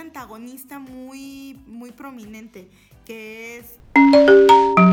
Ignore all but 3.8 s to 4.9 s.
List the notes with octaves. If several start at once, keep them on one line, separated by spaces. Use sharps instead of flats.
C#4
D5
G4
A#5
F#3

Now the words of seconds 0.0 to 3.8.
antagonista muy, muy prominente, que es